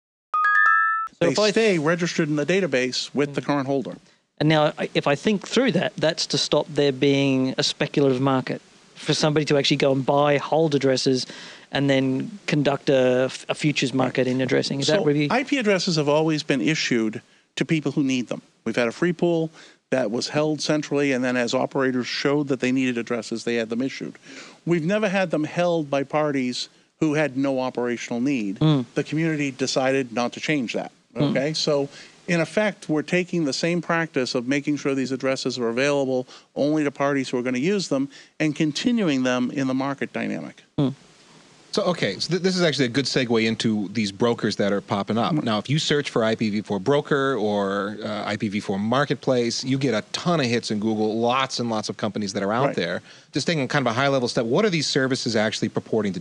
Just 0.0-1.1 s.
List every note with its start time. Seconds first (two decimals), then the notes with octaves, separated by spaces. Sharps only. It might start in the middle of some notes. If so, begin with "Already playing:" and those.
0.34 D#6
0.44 G#6
0.55 A6
0.66 E6